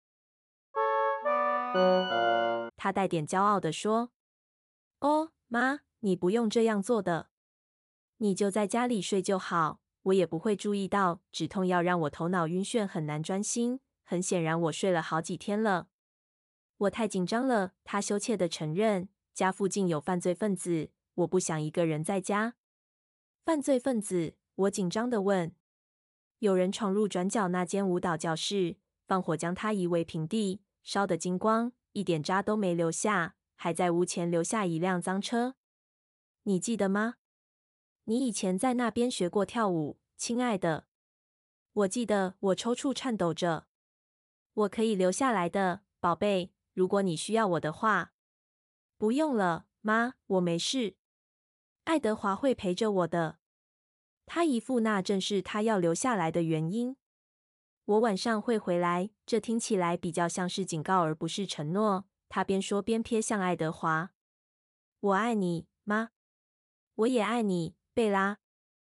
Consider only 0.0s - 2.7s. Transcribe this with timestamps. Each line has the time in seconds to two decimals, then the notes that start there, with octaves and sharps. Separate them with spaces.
0.76 A4 C#5
1.25 B3 D5
1.74 F#3 F#6
2.11 A#2 F5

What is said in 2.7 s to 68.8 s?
他带点骄傲地说：“哦，妈，你不用这样做的。你就在家里睡就好，我也不会注意到。止痛药让我头脑晕眩，很难专心。很显然，我睡了好几天了。我太紧张了。”他羞怯地承认：“家附近有犯罪分子，我不想一个人在家。”犯罪分子？我紧张地问。有人闯入转角那间舞蹈教室，放火将它夷为平地，烧得精光，一点渣都没留下，还在屋前留下一辆脏车。你记得吗？你以前在那边学过跳舞，亲爱的。我记得。我抽搐颤抖着。我可以留下来的，宝贝，如果你需要我的话。不用了，妈，我没事。爱德华会陪着我的。他一副那正是他要留下来的原因。我晚上会回来，这听起来比较像是警告而不是承诺。他边说边瞥向爱德华：“我爱你，妈。我也爱你，贝拉。